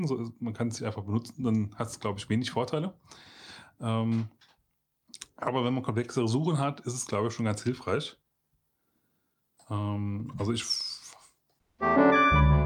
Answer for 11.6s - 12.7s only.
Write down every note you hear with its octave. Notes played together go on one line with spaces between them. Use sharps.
E2 A3 G4
D3 F#3 C#4 D4 A4 D5
D6 F#6 G#6 A6
C#2 D3 B5
D2